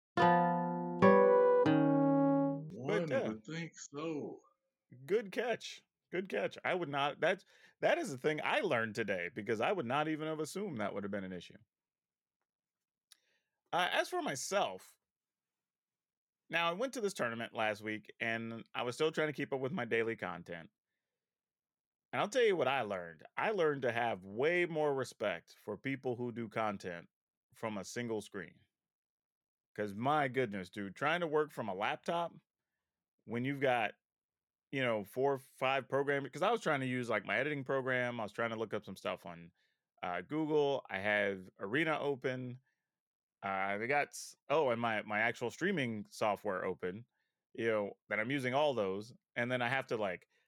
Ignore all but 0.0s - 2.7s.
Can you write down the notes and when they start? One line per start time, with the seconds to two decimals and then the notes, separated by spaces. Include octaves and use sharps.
0.17 F3 B3 F4
1.02 G3 B4 C#5
1.66 D#3 C#4